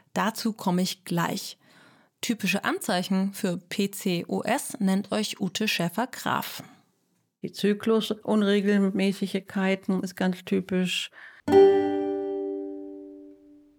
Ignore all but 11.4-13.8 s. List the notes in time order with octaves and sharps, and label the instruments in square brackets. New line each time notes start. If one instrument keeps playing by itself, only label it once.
[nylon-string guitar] D4 G4